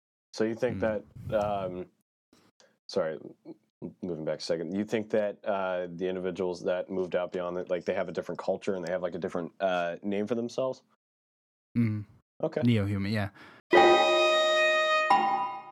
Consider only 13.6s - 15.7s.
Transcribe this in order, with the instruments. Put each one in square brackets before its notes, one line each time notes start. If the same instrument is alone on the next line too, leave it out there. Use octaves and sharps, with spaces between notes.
[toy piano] F4 C#5 G5 [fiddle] D#5
[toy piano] G5 B5